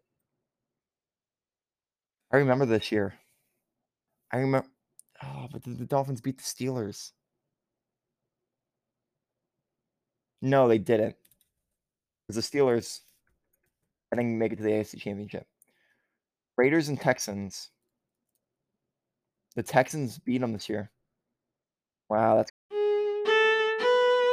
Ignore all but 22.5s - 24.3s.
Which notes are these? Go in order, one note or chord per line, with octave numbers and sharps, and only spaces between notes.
G#4
A4
B4